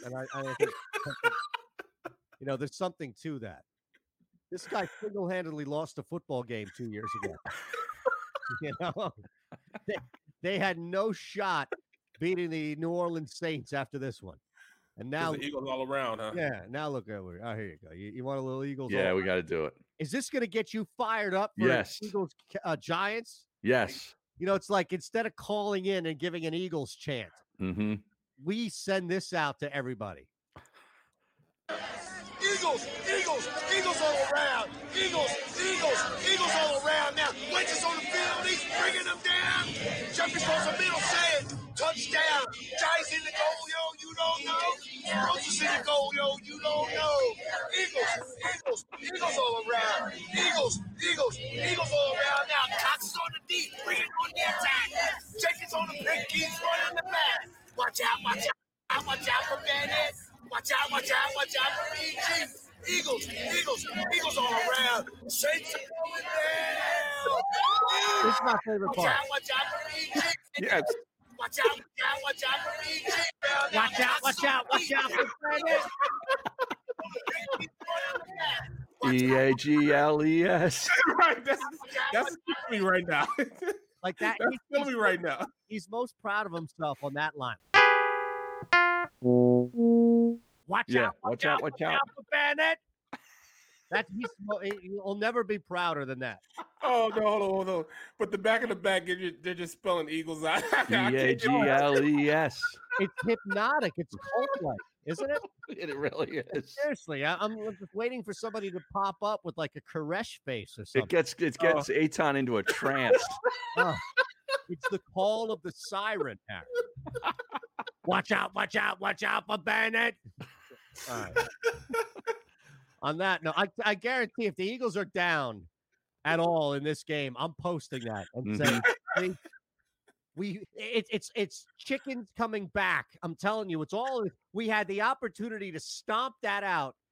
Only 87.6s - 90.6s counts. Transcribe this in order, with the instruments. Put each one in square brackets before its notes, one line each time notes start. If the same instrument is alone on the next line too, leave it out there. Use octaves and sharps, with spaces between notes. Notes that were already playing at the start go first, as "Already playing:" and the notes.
[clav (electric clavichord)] G4 G#4 B4
F4
[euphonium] B2
A#3